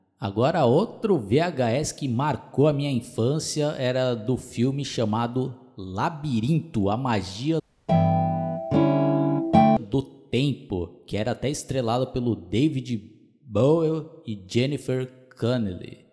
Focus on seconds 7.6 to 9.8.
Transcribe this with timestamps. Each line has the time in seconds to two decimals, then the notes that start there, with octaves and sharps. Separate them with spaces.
7.89 G2 E3 B3 E5 G5
8.71 D3 G3 C#4 E4
9.53 D3 A3 E5 G5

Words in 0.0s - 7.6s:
Agora outro VHS que marcou a minha infância era do filme chamado Labirinto, a magia